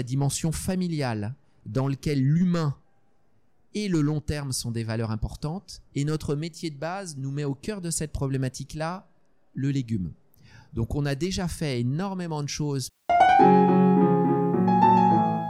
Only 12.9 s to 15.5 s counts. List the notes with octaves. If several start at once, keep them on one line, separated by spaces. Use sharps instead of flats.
F5
F#5
G5
C#3 F#3 G#5
C#3 F#3
C#3 F3
C#3 F3
A#2 F#3
G#5
A#2 F#3 A5
G#5
A2 E3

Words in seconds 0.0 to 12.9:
dimension familiale dans laquelle l'humain et le long terme sont des valeurs importantes. Et notre métier de base nous met au cœur de cette problématique-là le légume. Donc on a déjà fait énormément de choses